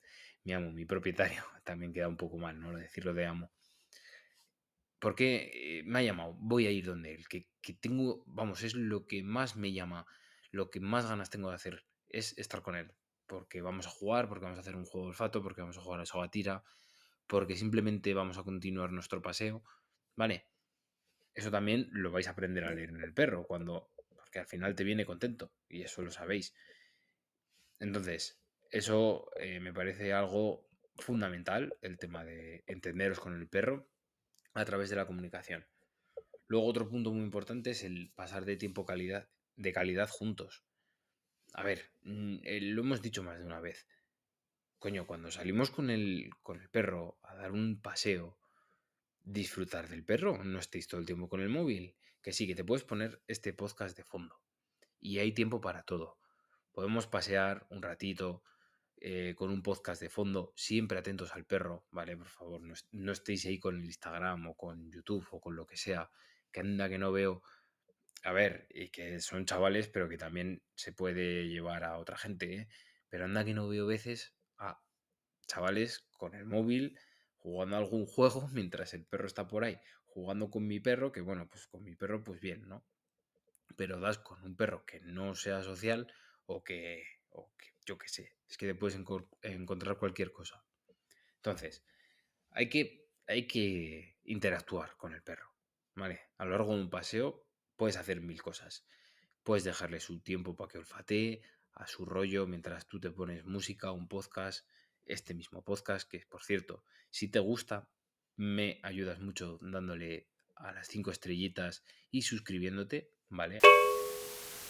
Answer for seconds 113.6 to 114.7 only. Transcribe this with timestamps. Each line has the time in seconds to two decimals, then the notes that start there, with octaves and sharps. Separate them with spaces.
113.64 G#4 B4 D5 C#6 C#7 E7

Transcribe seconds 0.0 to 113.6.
Mi amo, mi propietario. También queda un poco mal, ¿no? Decirlo de amo. ¿Por qué eh, me ha llamado? Voy a ir donde él. Que, que tengo, vamos, es lo que más me llama lo que más ganas tengo de hacer es estar con él. Porque vamos a jugar, porque vamos a hacer un juego de olfato, porque vamos a jugar a tira, porque simplemente vamos a continuar nuestro paseo. ¿Vale? Eso también lo vais a aprender a leer en el perro, cuando. Porque al final te viene contento. Y eso lo sabéis. Entonces, eso eh, me parece algo fundamental, el tema de entenderos con el perro a través de la comunicación. Luego otro punto muy importante es el pasar de tiempo calidad, de calidad juntos. A ver, mm, eh, lo hemos dicho más de una vez. Coño, cuando salimos con el, con el perro a dar un paseo, disfrutar del perro, no estéis todo el tiempo con el móvil. Que sí, que te puedes poner este podcast de fondo. Y hay tiempo para todo. Podemos pasear un ratito, eh, con un podcast de fondo, siempre atentos al perro, ¿vale? Por favor, no, estéis ahí con el Instagram o con YouTube o con lo que sea, que anda que no veo. A ver, y que son chavales, pero que también se puede llevar a otra gente, ¿eh? Pero anda que no veo veces a chavales con el móvil jugando algún juego mientras el perro está por ahí, jugando con mi perro, que bueno, pues con mi perro pues bien, ¿no? Pero das con un perro que no sea social o que, o que yo qué sé, es que te puedes encontrar cualquier cosa. Entonces, hay que, hay que interactuar con el perro, ¿vale? A lo largo de un paseo puedes hacer mil cosas. Puedes dejarle su tiempo para que olfatee, a su rollo, mientras tú te pones música, un podcast, este mismo podcast, que por cierto, si te gusta, me ayudas mucho dándole a las cinco estrellitas y suscribiéndote, ¿vale?